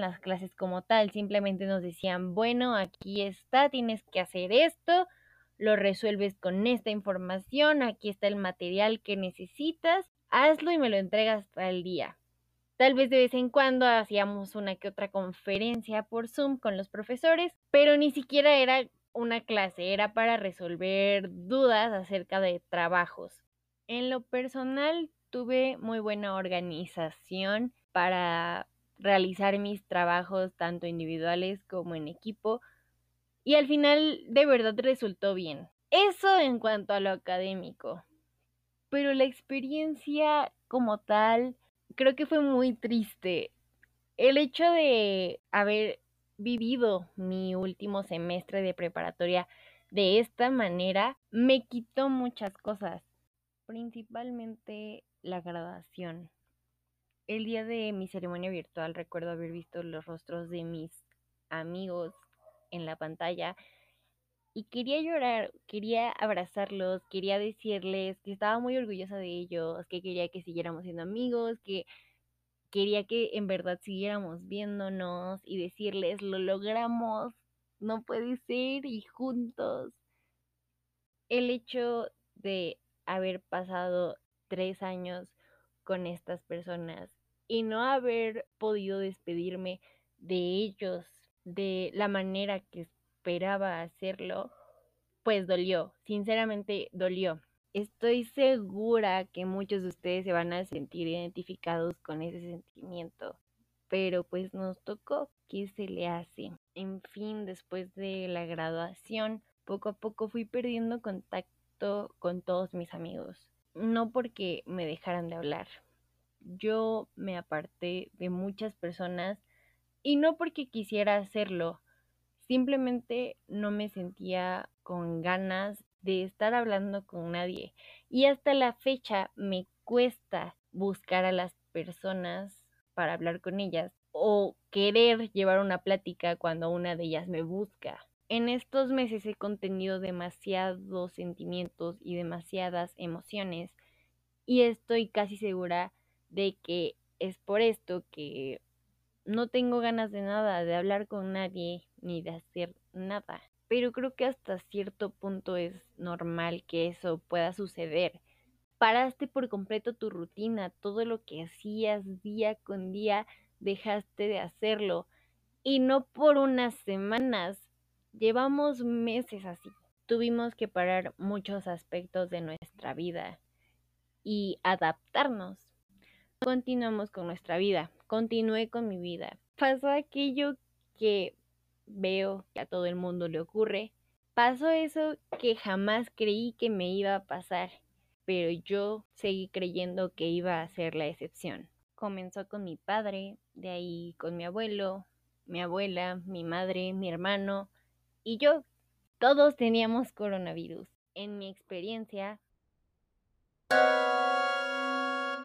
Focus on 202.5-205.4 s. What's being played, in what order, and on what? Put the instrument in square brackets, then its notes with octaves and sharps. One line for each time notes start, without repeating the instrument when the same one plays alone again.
[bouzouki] B3 [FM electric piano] C4 [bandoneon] C#5 C#6 F6 [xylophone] D#5 F#6 G#6